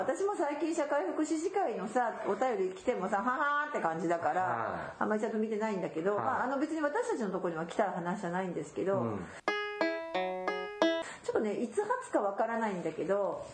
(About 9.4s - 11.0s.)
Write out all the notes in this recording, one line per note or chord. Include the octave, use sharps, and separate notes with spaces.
G#4
E4
F#3
G#4
E4